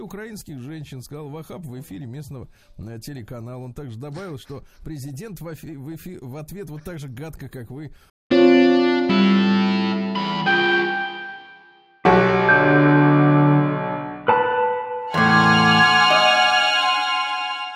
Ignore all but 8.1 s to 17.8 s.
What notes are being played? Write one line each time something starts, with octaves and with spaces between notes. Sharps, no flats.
C4 D4 F4 C#5
G3 E4 A4
E2 B5
F4 G#4 G5
B1 F#4 G4
D3 G6
B4 A5 B5
E2 A2 F#5 G#5 C6 D6 F6 G#6
D#5
C6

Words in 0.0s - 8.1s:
украинских женщин, сказал Вахаб в эфире местного э, телеканала. Он также добавил, что президент в, эфи- в эфи- в ответ вот так же гадко, как вы,